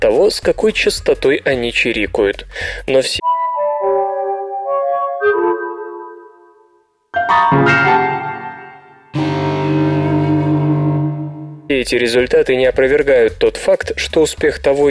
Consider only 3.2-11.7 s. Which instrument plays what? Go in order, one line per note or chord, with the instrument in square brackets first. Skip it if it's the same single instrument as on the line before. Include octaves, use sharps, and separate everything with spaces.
[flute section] E5 B5
D5 A5
G4 C#5 G5
C#5 F5 C#6
G#4 D#6 G6
F4 A4 A5 B5
[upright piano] F5 G6
A#5 B5 C#6 D#6 A6
A#2 C#3
F6 G6 A#6 C7 C#7 E7
G4 F#5 G5 A5
[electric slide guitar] D3 G4 [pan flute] D#4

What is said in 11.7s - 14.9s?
эти результаты не опровергают тот факт, что успех того